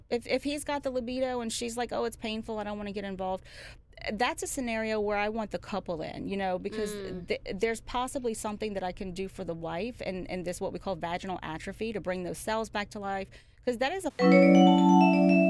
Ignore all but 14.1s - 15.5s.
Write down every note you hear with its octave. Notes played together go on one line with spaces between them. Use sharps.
F#3 C#4 E4 B4
C#5
D5
F#5
A5
A5
F#5
E5
D5
E5